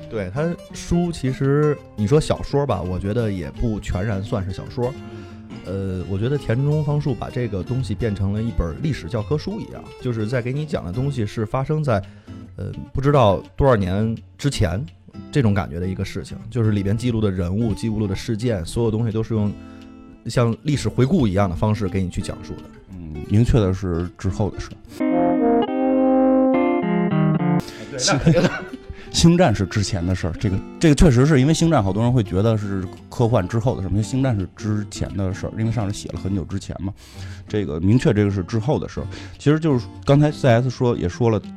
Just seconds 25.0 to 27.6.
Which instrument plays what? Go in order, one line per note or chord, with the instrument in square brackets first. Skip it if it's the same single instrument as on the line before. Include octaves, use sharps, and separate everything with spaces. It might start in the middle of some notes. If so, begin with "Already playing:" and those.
Already playing: [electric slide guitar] C4 D#4
[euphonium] F3
A#3
[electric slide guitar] G#4
[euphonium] C4 [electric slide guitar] D#4 G4
[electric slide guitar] D4 F4
F3 G#3
D#3 G3
G3
D3 F3